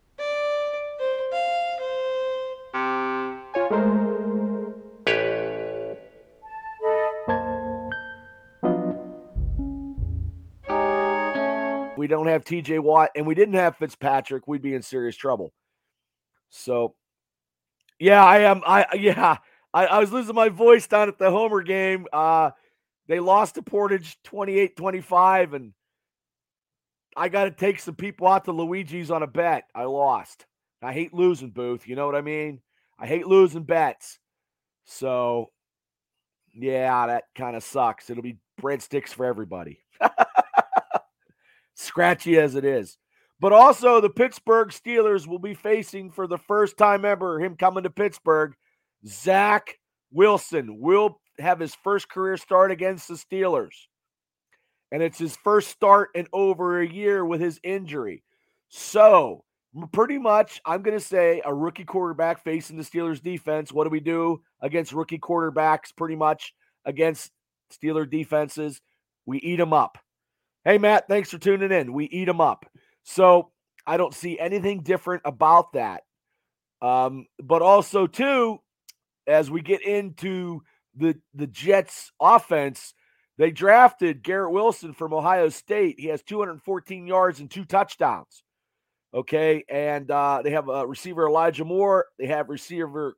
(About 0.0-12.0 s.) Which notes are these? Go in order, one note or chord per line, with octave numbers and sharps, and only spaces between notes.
D5
C5
F5
C5
C3
F4 C#5 G#5
G#3 A3 A#4 C5
A1 G4 B4 C#5
A5
A4 D#5 B5
C2 F#2 A#3 C5 A5 G#6
G6
F3 F#3 B3 D4 F4 D#5
G1 C#2
C#4
A1 E2
G#3 D#4 G4 C#5
A3 C#4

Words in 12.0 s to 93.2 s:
we don't have TJ Watt and we didn't have Fitzpatrick, we'd be in serious trouble. So, yeah, I am. I, yeah. I, I was losing my voice down at the Homer game. Uh, they lost to Portage 28 25, and I got to take some people out to Luigi's on a bet. I lost. I hate losing, Booth. You know what I mean? I hate losing bets. So, yeah, that kind of sucks. It'll be breadsticks for everybody. Scratchy as it is. But also, the Pittsburgh Steelers will be facing for the first time ever, him coming to Pittsburgh, Zach Wilson will have his first career start against the Steelers. And it's his first start in over a year with his injury. So, pretty much, I'm going to say a rookie quarterback facing the Steelers defense. What do we do against rookie quarterbacks? Pretty much against Steeler defenses, we eat them up. Hey, Matt, thanks for tuning in. We eat them up. So, I don't see anything different about that. Um, but also, too, as we get into the the Jets offense, they drafted Garrett Wilson from Ohio State. He has 214 yards and two touchdowns. Okay, and uh, they have a receiver Elijah Moore. They have receiver